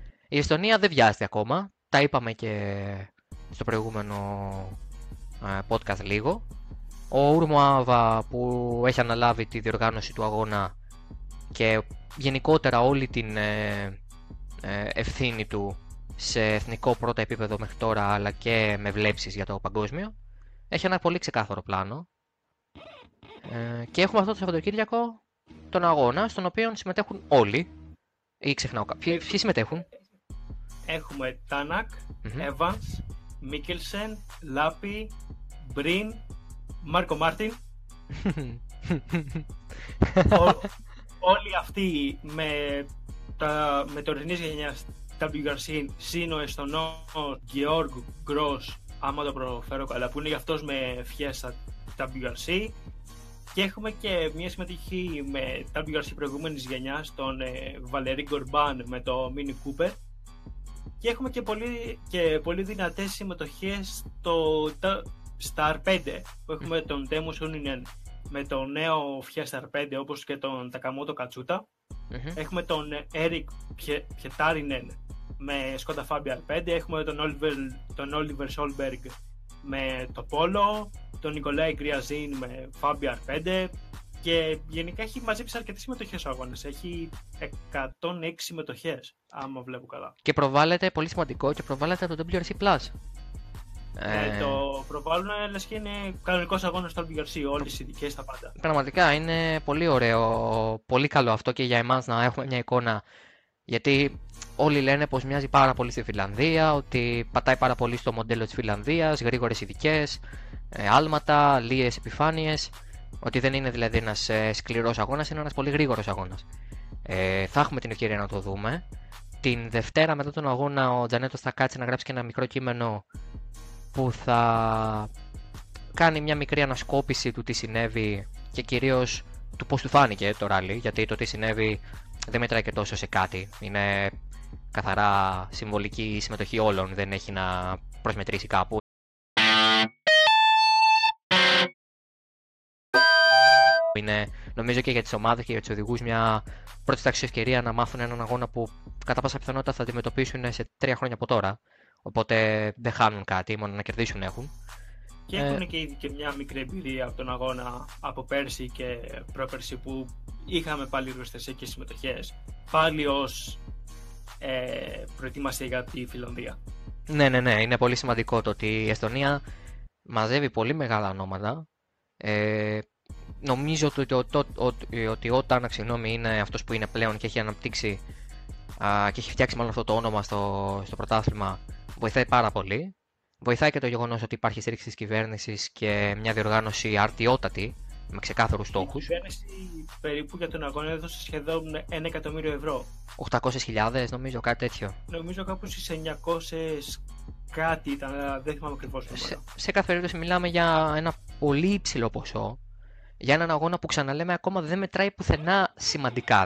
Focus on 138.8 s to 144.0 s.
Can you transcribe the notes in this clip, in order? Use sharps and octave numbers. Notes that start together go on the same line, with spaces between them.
A2
D#5
A5
F#3 C4
E5 B5 D#6 G6
G5